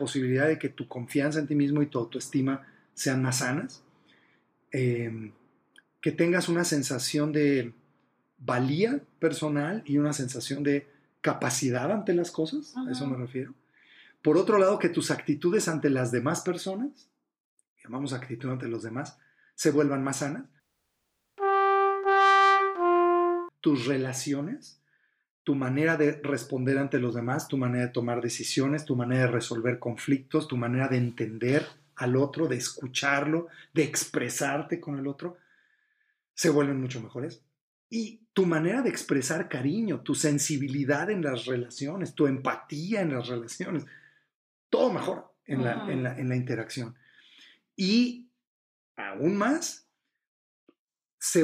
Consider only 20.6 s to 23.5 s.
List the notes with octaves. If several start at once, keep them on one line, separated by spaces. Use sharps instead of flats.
G4
G4
F4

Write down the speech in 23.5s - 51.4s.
tus relaciones, tu manera de responder ante los demás, tu manera de tomar decisiones, tu manera de resolver conflictos, tu manera de entender al otro, de escucharlo, de expresarte con el otro, se vuelven mucho mejores. Y tu manera de expresar cariño, tu sensibilidad en las relaciones, tu empatía en las relaciones, todo mejor en, la, en, la, en la interacción. Y aún más, se